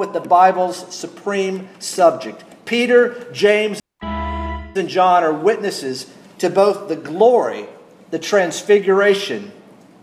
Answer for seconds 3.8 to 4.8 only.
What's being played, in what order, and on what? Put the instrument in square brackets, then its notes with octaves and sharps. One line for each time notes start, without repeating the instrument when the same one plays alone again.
[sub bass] D2 [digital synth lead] G#3 [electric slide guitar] E4 F4 [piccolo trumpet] B5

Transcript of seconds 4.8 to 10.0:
and John are witnesses to both the glory, the transfiguration,